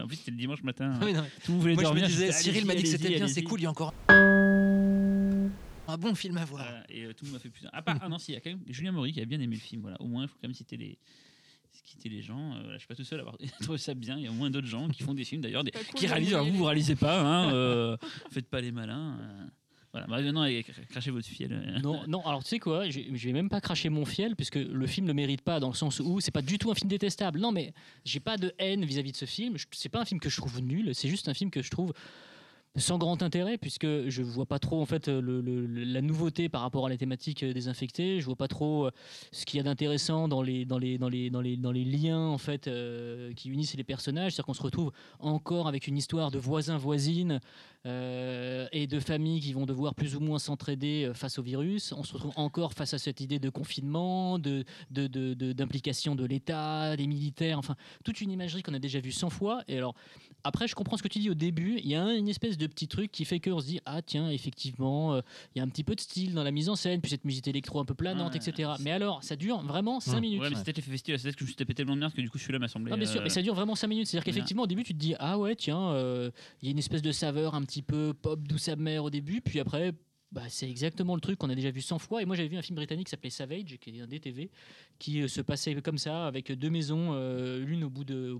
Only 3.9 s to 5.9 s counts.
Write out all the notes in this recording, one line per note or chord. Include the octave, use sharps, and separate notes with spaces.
G3 G#6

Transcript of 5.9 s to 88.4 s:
un bon film à voir. Voilà, et euh, tout le monde m'a fait putain. À part, ah non, si, il y a quand même Julien Maury qui a bien aimé le film. Voilà. Au moins, il faut quand même citer les, citer les gens. Euh, voilà, je suis pas tout seul à avoir trouvé ça bien. Il y a au moins d'autres gens qui font des films d'ailleurs, des- Pas cool qui réalisent. Alors vous, vous réalisez pas. Hein, euh, faites pas les malins. euh. Voilà. Bah, crachez votre fiel. euh. Non, non, alors tu sais quoi, je vais même pas cracher mon fiel, puisque le film ne mérite pas, dans le sens où c'est pas du tout un film détestable. Non, mais j'ai pas de haine vis-à-vis de ce film. C'est pas un film que je trouve nul, c'est juste un film que je trouve sans grand intérêt, puisque je vois pas trop en fait le- la nouveauté par rapport à la thématique euh, des infectés. Je vois pas trop euh, ce qu'il y a d'intéressant dans les, dans, les, dans, les, dans, les, dans les liens en fait euh, qui unissent les personnages. C'est-à-dire qu'on se retrouve encore avec une histoire de voisins-voisines euh, et de familles qui vont devoir plus ou moins s'entraider euh, face au virus. On se retrouve encore face à cette idée de confinement, de, d'implication de l'État, des militaires, enfin toute une imagerie qu'on a déjà vue 100 fois. Et alors après, je comprends ce que tu dis au début. Il y a un- une espèce de petit truc qui fait qu'on se dit ah tiens effectivement euh, il y a un petit peu de style dans la mise en scène, puis cette musique électro un peu planante, Ouais. etc. Mais alors ça dure vraiment 5 Mmh. minutes. Ouais, mais c'est peut-être l'effet festival. C'est que je me suis tapé tellement de merde que du coup, celui-là m'a semblé. Bien sûr, euh, mais ça dure vraiment 5 minutes. C'est-à-dire bien. qu'effectivement, au début, tu te dis, ah ouais, tiens, euh, il y a une espèce de saveur un petit peu pop, douce amère au début, puis après. Bah, c'est exactement le truc qu'on a déjà vu 100 fois. Et moi, j'avais vu un film britannique qui s'appelait Savage, qui est un DTV, qui euh, se passait comme ça, avec deux maisons, euh, l'une au bout de, au